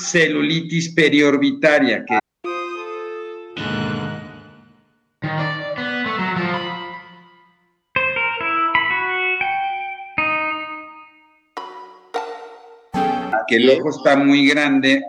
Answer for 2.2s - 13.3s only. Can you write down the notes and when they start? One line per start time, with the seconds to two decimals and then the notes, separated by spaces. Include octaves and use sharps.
2.44 F4 C5 D#6
2.77 A4
3.58 D#2 G#2 B2 D3 A#3 F#6
5.24 D#3
5.39 D5
5.78 B3
6.06 A3
6.19 F#3
6.36 F3
6.54 B5
7.96 C5
8.16 A#4
8.41 E4
8.75 B5
8.91 F#4
9.41 G5
10.18 D#4
11.57 F#3 B5
12.14 A#4 F#5 A5
12.94 F#3 B3 C#4 G#4 A4 G5